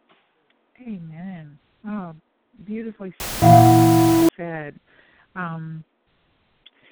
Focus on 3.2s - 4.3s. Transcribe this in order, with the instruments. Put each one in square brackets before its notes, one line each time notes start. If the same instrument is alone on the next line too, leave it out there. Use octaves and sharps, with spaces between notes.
[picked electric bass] A#2 E3 [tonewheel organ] E4 [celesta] F5 F#5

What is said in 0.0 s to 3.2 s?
Amen. Oh, beautifully